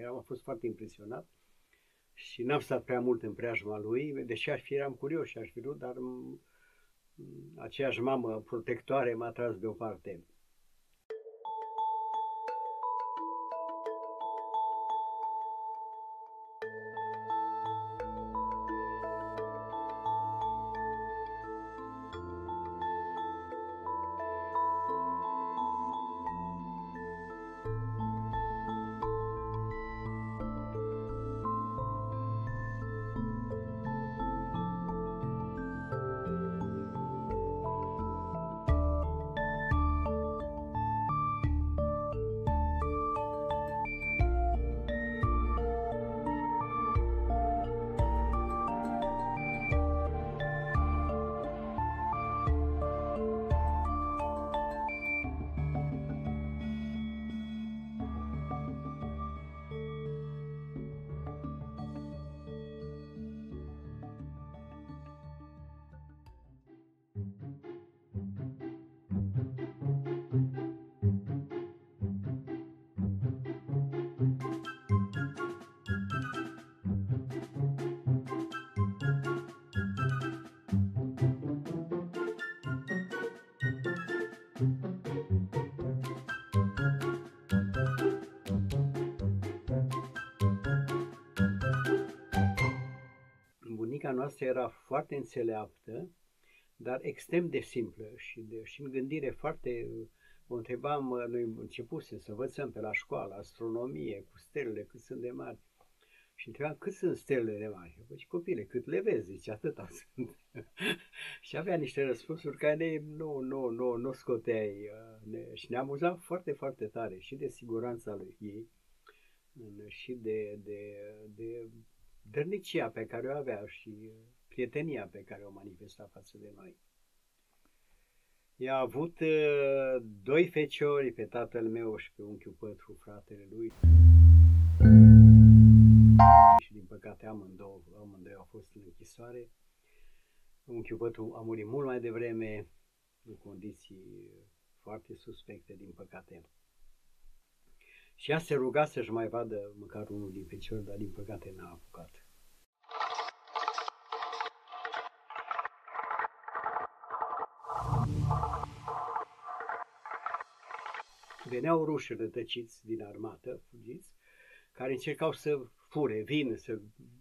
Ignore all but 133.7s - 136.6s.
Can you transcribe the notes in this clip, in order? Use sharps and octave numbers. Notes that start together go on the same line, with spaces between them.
E2
D2 A2 A3
F5 G5 A#5 C6